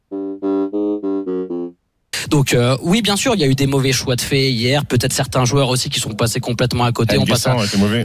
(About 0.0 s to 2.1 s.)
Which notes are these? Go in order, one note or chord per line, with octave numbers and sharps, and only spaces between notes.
G2
G2
G#2
G2
F#2
F2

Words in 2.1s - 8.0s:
Donc euh, oui, bien sûr, il y a eu des mauvais choix de fait hier. Peut-être certains joueurs aussi qui sont passés complètement à côté. On passe à, Nguessan était mauvais.